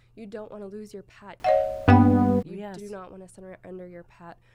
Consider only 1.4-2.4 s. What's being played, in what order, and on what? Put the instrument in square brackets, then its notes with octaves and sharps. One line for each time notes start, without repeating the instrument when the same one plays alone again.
[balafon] C#5 D#5 F#5
[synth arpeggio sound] G2 B3 [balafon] A#3 G5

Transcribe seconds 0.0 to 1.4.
You don't want to lose your pet.